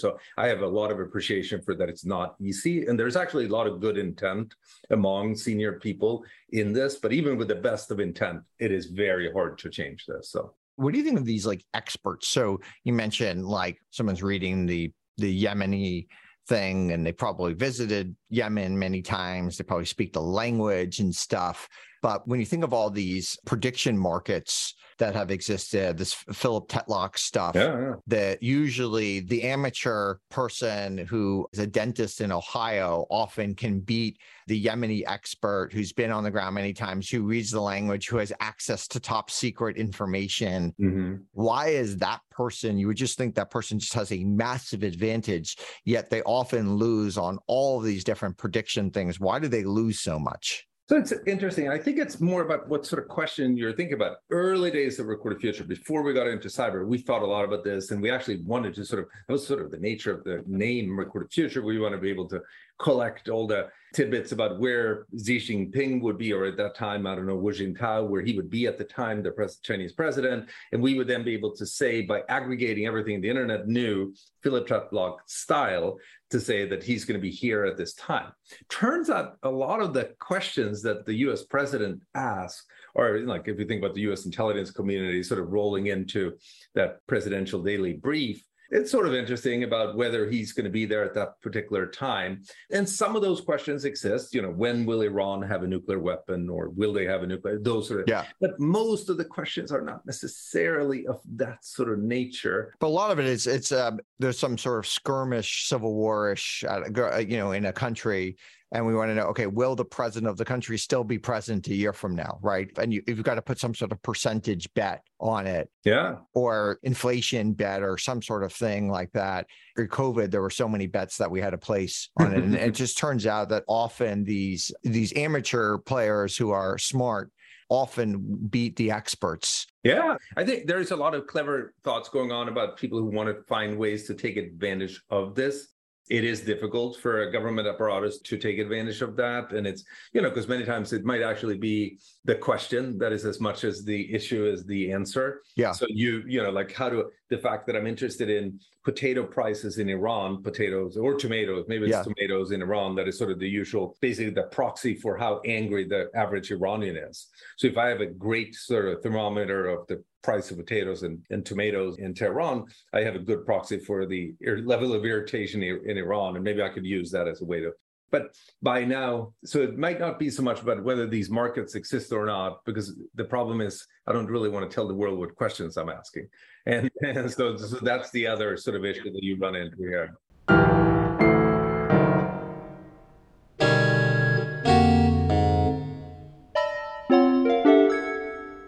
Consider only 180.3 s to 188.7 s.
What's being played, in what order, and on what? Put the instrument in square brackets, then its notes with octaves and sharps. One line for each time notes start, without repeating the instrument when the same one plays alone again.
[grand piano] D1 B1 E3 G4 F6
A1 D2 A3 E4 C7
F#1 F#2 D3 D#3
[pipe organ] B2 D3 G#6 [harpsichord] D#3 G3 C#4
[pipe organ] F2 D3 [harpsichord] A#3 F#4 G4
[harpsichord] G#2
[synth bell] D5 D#5 A5 B5 E6 A#6
C4 F4 C#5 F#5 C6
A#4 F5
D4 G4 A4 E5 F#5
E6 G#6 C#7